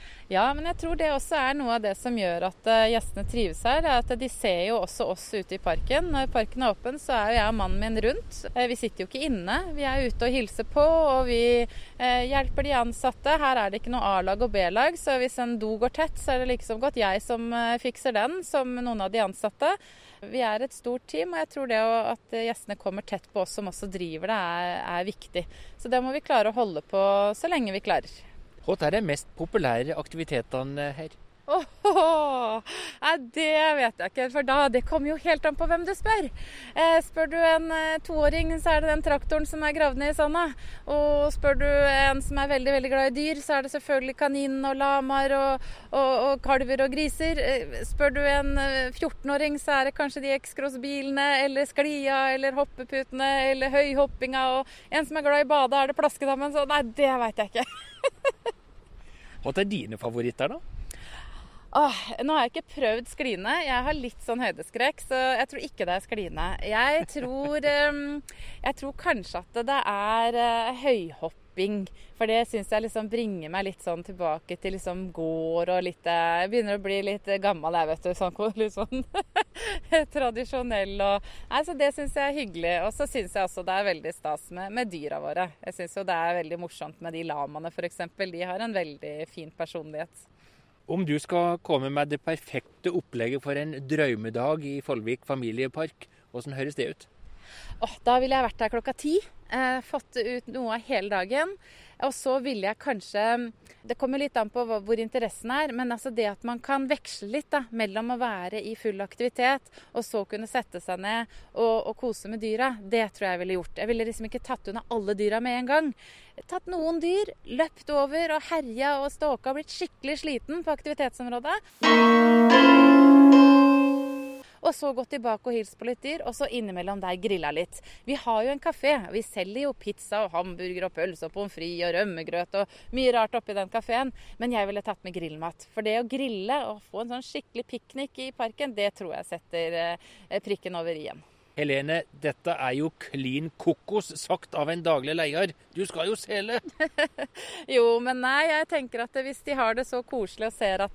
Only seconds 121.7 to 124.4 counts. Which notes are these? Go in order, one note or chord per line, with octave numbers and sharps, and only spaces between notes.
A#3 D#4 E5 C#6
C#4 E4 F4 C5
C5